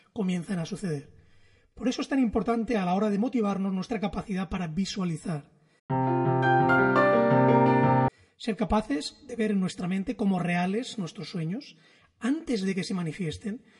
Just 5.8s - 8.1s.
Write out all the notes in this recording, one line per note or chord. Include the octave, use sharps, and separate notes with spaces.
C3
F4
C3
F4 G5 G6
C3
F5 F6
G3
D4 D5 D6
A#3
C3
A#3
D4
C3